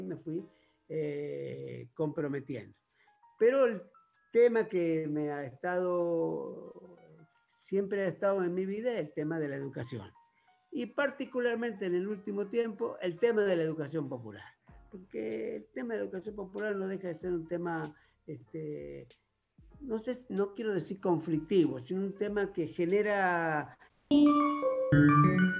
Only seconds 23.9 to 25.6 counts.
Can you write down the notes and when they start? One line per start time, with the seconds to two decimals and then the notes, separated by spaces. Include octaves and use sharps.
24.11 D4
24.26 D6
24.40 C#6
24.62 C5
24.92 D3
25.09 D6
25.24 F#3
25.38 F#6